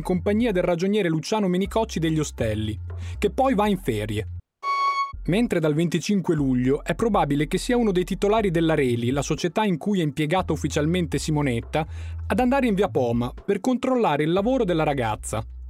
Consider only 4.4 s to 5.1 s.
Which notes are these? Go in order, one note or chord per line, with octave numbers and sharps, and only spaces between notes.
C#6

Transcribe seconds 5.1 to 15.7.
Mentre dal 25 luglio è probabile che sia uno dei titolari della Reli, la società in cui è impiegata ufficialmente Simonetta, ad andare in via Poma per controllare il lavoro della ragazza.